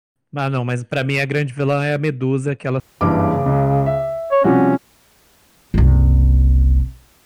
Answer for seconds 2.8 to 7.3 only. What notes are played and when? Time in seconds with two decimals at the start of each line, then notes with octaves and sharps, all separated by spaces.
3.01 F#1 G2 C#3 E3 D6
3.46 C#2
3.86 E5
4.31 C#5
4.44 C3 F3 G3 C#4 F#4
5.74 F#1 C2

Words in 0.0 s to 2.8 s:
Ah, não, mas para mim a grande vilã é a Medusa, que ela